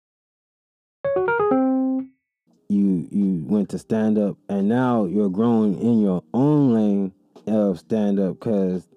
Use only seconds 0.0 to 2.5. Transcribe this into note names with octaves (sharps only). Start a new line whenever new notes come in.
C#5
F#4
A#4
G#4
C4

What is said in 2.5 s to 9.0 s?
you you went to stand up, and now you're growing in your own lane of stand up because